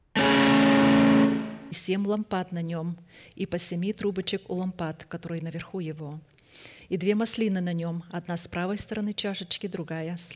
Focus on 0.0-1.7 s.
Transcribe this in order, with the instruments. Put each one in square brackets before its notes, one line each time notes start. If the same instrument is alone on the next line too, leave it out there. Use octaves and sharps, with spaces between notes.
[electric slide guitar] A3 C#4 G#4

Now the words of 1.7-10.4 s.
семь лампад на нем, и по семи трубочек у лампад, которые наверху его» и две маслины на нем, одна с правой стороны чашечки, другая с